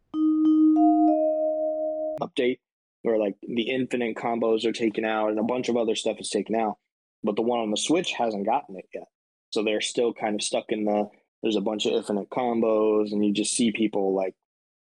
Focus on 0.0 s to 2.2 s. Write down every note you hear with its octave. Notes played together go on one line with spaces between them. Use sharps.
D#4
D#4
F5
D#5